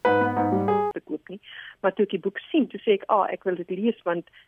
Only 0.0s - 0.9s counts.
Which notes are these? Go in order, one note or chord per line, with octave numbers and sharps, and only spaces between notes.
G#2 B4
B3
G#2
G3
G#4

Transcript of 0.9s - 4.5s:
te koop nie, maar toe ek die boek sien, toe sê ek, "Ag, ah, ek wil dit lees want